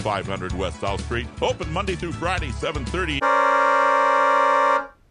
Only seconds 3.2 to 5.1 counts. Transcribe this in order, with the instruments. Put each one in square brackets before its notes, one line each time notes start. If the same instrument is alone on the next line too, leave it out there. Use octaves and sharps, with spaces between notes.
[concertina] C#4 A#4 C5 D5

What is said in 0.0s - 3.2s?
500 West South Street. Open Monday through Friday, 7:30